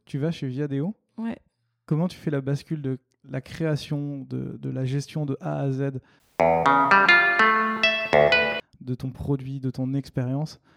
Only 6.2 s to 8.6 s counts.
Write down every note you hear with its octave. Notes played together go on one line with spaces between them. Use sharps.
E2
C#3
G3
F4
A3
E5
D2
B4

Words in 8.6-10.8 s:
de ton produit, de ton expérience,